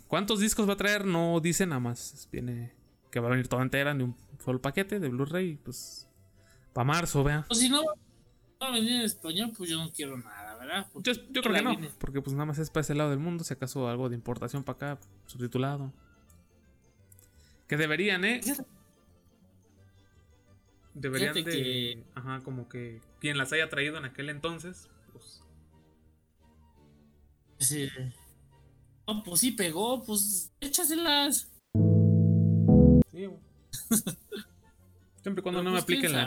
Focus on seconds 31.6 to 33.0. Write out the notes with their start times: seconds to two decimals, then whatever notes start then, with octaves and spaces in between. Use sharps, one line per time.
31.75 G#2 E3 A3
32.68 D2 C#3 E3 G#3 B3